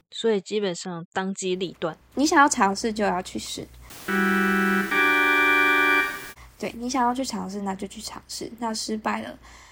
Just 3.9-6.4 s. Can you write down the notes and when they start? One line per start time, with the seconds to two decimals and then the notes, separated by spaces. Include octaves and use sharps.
4.08 G3 E4 F#4
4.91 D4 F#4 G4 G#5 A#5 D6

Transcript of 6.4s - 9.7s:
对你想要去尝试，那就去尝试。那失败了，